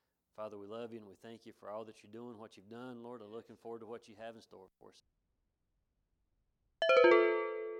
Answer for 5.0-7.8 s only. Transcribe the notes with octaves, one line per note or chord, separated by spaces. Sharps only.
E5
C5
B4
F4
A4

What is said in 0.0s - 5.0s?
Father, we love you and we thank you for all that you're doing, what you've done. Lord, I'm looking forward to what you have in store for us.